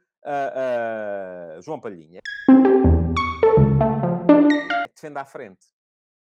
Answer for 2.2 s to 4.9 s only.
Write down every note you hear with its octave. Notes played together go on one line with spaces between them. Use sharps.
G#6
C4
G4
E2
C#6
A4
C#2
A3
F3
D4
A#6
F5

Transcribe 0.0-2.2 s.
uh, uh, João Palhinha?